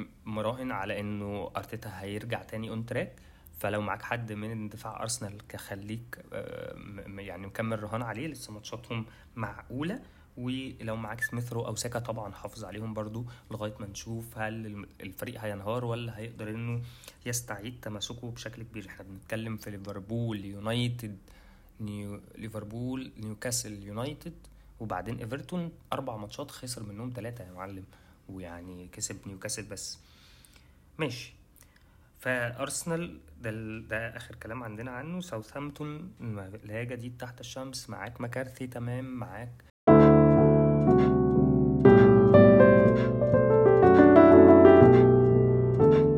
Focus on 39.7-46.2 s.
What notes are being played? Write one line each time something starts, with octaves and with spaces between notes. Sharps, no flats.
D2 D3 A3 E4
D2 D3 A3
D2 C3 G3 F#4
D2 C3 G3
B1 A2 G3 G4
B1 A2 G3 D5
C5
B1 B2 A3
D5
B1 B2 A3 C5
A4
G4
F#2 F#3 A3 F#4
D4
E4
F#2 F#3 A3 E4
E4
G4
B1 B2 A3 G4
B1 B2 A3
E1 E2 D3 A3 A4